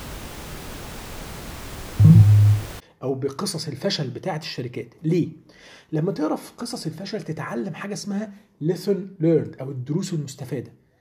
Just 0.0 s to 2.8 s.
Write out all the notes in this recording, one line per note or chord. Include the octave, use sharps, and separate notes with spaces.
G#2
D#3
E3
A2
G#2